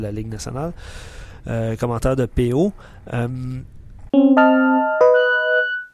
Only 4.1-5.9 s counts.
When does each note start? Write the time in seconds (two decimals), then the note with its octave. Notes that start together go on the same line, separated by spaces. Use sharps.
4.14 C4 C#4
4.37 D#5 A5 F6
5.01 B4 D#5
5.14 F#6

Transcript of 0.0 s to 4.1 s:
la Ligue nationale. Euh, commentaire de PO. Euh,